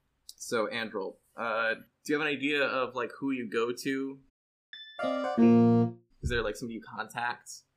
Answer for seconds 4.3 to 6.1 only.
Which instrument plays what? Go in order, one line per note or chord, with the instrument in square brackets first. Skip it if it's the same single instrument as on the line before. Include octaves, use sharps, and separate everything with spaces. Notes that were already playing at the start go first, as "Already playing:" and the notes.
[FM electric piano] A6
[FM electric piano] C4 D#5 F5 [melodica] D5
[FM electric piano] C5 F#5
[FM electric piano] A#2 F3 [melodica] A#3